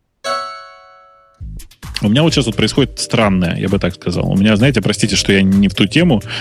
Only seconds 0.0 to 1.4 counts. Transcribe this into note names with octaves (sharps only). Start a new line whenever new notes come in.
C#5 E5 F#5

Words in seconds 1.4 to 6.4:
У меня вот сейчас вот происходит странное, я бы так сказал. У меня, знаете, простите, что я не в ту тему,